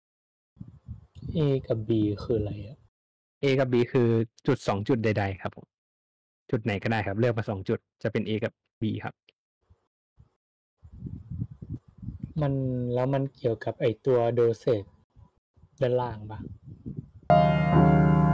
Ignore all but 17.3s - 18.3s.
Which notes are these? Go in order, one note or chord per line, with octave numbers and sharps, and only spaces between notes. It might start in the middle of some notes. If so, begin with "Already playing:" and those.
Already playing: D#2 C#3 F#3 D#5 F5
D#2 C#3 F#3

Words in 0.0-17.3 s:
A กับ B คืออะไรอะ A กับ B คือ จุดสองจุดใด ๆ ครับผม จุดไหนก็ได้ครับ เลือกมาสองจุดจะเป็น A กับ B ครับ มันแล้วมันเกี่ยวกับไอตัวโดเซตด้านล่างปะ